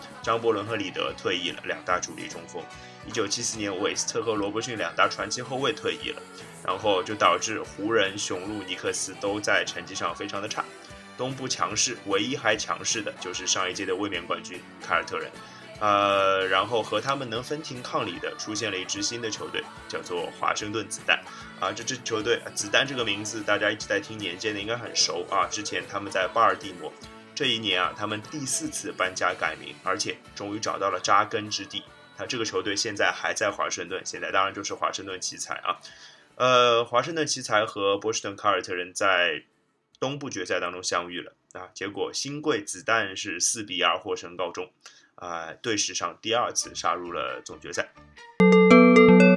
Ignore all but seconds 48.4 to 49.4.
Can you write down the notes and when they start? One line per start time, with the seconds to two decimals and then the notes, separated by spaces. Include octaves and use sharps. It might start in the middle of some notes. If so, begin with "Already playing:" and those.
Already playing: F#3 A4
48.52 A4
48.71 B3 B4
48.96 A4
49.09 F#3
49.20 C#5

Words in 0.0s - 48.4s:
张伯伦和里德退役了，两大主力中锋；一九七四年韦斯特和罗伯逊两大传奇后卫退役了，然后就导致湖人、雄鹿、尼克斯都在成绩上非常的差。东部强势，唯一还强势的就是上一届的卫冕冠军凯尔特人，呃，然后和他们能分庭抗礼的出现了一支新的球队，叫做华盛顿子弹，啊，这支球队子弹这个名字大家一直在听年间的应该很熟啊，之前他们在巴尔的摩，这一年啊，他们第四次搬家改名，而且终于找到了扎根之地，啊，这个球队现在还在华盛顿，现在当然就是华盛顿奇才啊，呃，华盛顿奇才和波士顿凯尔特人在。东部决赛当中相遇了啊，结果新贵子弹是四比二获胜告终，啊，队史上第二次杀入了总决赛。